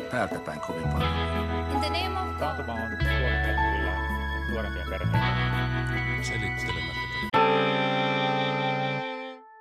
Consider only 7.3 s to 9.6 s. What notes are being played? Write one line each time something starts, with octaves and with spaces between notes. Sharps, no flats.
C#3 G3 C4 G#4 A4 G5